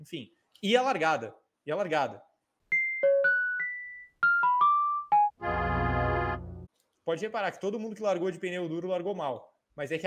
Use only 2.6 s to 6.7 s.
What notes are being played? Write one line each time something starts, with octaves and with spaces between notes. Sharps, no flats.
C7
C#5
F#6
B6
F6
B5
D6
G#5
B1 F2 B2 F4 G#4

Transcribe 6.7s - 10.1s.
Pode reparar que todo mundo que largou de pneu duro largou mal, mas é que